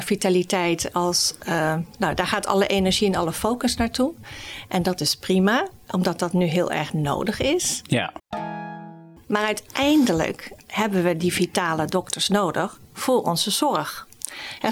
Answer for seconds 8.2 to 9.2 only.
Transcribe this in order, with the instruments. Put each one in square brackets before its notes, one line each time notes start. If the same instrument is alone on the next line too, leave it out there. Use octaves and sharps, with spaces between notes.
[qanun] E3 A#4 [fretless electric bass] G#3 [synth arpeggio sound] D#5 F5 A5 [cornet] G#5